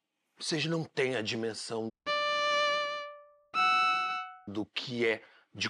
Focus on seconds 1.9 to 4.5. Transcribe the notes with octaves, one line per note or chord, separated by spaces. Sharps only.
D5
F#5 E6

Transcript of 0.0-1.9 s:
vocês não têm a dimensão